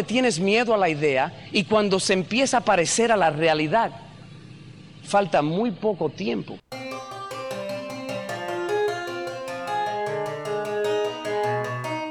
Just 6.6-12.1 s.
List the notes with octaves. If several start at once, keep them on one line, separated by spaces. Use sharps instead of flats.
C4
G4
G4
C4
G3
C4
C4
G3
F3
F4
G#4
F4
C4
C4
F3
G#4
G#3
D3
D3
G#3
G#3
D#4
B3
G#3
B2
B2
D#4